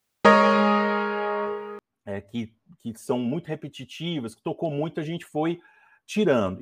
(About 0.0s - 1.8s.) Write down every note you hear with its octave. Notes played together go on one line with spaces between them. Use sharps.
G#3 G#4 A#4 C#5 D#5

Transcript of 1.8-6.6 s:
É, que que são muito repetitivas, que tocou muito, a gente foi tirando.